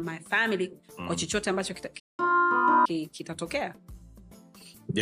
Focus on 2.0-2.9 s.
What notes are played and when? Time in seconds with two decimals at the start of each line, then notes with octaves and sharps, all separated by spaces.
2.19 F4
2.51 B3
2.68 D#4